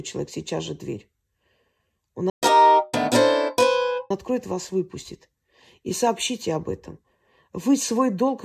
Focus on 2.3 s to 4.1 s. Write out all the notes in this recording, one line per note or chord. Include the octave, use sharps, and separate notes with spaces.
D#4 G4 A#4 D#5
D3 D#3 A3 B3
B3 C#4 D4 E4 A4 C5
B4 C5 G#5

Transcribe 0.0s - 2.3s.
человек, сейчас же дверь. Он